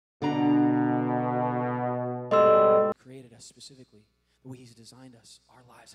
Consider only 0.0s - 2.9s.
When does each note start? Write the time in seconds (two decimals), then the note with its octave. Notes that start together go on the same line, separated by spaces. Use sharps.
0.22 B2 D3 D4 A#5
2.31 G#2 B2 G3 G#3 A4 D#5 C6 E6